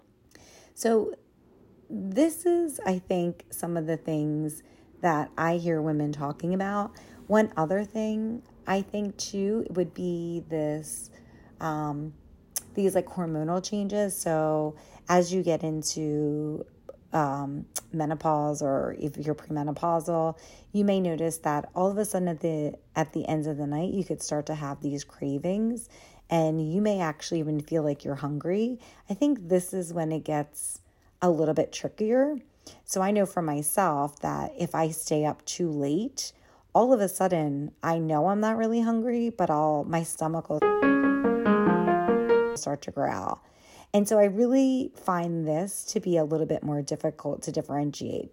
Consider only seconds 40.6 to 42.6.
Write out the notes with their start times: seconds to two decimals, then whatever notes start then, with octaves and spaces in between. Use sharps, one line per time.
40.62 G#4
40.82 C#4
41.03 C#4
41.24 A#3
41.45 G#3
41.66 F3
41.87 F4
42.08 A#3
42.29 A#4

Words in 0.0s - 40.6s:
So this is i think some of the things that I hear women talking about. One other thing I think too would be this um, these like hormonal changes. So as you get into um, menopause or if you're premenopausal, you may notice that all of a sudden at the at the ends of the night you could start to have these cravings and you may actually even feel like you're hungry. I think this is when it gets a little bit trickier so I know for myself that if I stay up too late, all of a sudden I know I'm not really hungry, but I'll my stomach will